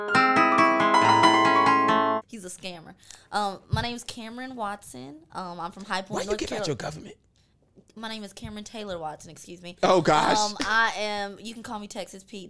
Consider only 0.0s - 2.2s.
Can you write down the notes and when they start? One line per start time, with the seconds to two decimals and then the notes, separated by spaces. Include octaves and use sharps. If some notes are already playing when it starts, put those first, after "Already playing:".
Already playing: G#3
0.08 F6
0.15 C4 E6
0.36 E4 D#6
0.52 D6
0.58 E4 C#6
0.80 G#3 C6
0.94 B5
1.01 A2 A#5
1.09 B5
1.23 A2 B5
1.34 C6
1.45 C#4
1.55 C#6
1.66 C#4 C6
1.88 A3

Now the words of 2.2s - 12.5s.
He's a scammer. Um, my name's Cameron Watson. Um, I'm from High Point, Why you North give out your government? My name is Cameron Taylor Watson. Excuse me. Oh, gosh. Um, I am. You can call me Texas Pete.